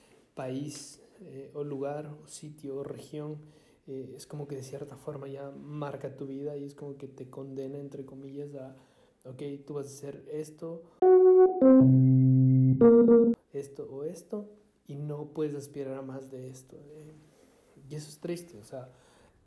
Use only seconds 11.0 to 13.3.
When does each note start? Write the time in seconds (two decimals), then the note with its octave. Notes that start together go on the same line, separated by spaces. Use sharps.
11.02 F#4
11.62 C4
11.81 C3
12.81 A#3
13.08 A#3